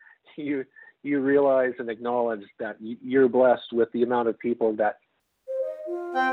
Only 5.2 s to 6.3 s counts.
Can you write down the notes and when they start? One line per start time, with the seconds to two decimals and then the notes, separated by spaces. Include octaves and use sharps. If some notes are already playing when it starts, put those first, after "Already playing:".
5.48 C5
5.61 D#5
5.87 F4
6.15 C4 G5